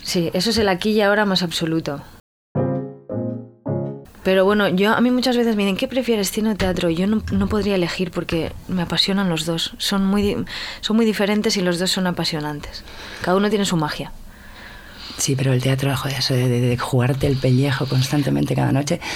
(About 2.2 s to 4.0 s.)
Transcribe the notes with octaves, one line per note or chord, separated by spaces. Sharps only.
C#3 G3 C4 F4 G#4
A#2 G#3 C4
C#3 F3 G#3 C#4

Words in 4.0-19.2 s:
Pero bueno, yo a mí muchas veces me dicen, ¿qué prefieres, cine o teatro? Yo no, no podría elegir porque me apasionan los dos. Son muy, son muy diferentes y los dos son apasionantes. Cada uno tiene su magia. Sí, pero el teatro, joder, eso de, de- de jugarte el pellejo constantemente cada noche,